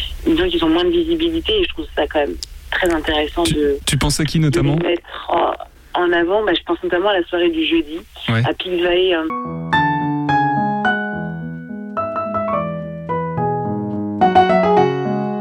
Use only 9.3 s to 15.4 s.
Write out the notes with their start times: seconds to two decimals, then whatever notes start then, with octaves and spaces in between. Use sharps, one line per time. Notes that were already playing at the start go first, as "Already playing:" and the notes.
Already playing: B3 C#6 C#7
9.45 E2
9.73 D3 A5 A6
10.01 D3
10.29 C#3 G#5 G#6
10.57 G#3
10.85 G#3 F#5 F#6
11.13 E2
11.41 B3
11.69 G#3
11.97 G#2 E5 E6
12.16 E5 E6
12.25 G#3
12.34 E5 E6
12.48 C#6
12.53 E2 D5 D6
12.81 E2
13.09 E2 B4 B5
13.37 B2 G#4 G#5
13.65 G#2
13.93 G#2
14.21 F#3 F#4 F#5
14.35 F#4 F#5
14.49 F#3 E5
14.63 G#4 G#5
14.77 C#3 F#4 F#5
15.05 G#3